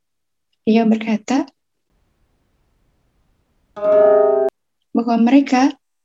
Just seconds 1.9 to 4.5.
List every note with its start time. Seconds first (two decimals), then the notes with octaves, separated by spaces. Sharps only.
3.76 G#3
3.84 F#2
3.92 C3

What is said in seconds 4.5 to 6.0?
bahwa mereka